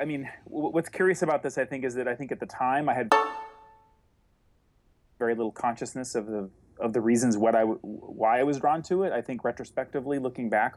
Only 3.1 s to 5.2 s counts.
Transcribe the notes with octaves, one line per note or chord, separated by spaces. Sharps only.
A4 C#5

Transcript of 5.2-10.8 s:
very little consciousness of the of the reasons what I why I was drawn to it. I think retrospectively, looking back